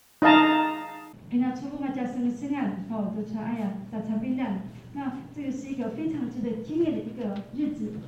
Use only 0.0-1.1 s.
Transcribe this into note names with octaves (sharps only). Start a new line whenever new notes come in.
D#4 D#5 F5 A5 A#5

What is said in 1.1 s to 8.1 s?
平常初步嘛叫什么声量，哦，都唱哎呀，打长兵蛋。那这个是一个非常值得纪念的一个日子，